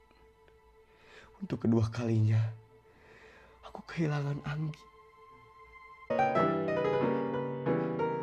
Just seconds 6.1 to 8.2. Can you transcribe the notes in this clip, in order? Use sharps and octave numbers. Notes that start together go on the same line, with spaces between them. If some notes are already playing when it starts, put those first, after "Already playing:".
Already playing: A#2 A#3 B4 C#5 D#5
G5
G2 E3 G3 E5
D#5
B4
G#4
B4
C#3 G3 A#3
B4
C#3 E3 G3 B3
A#4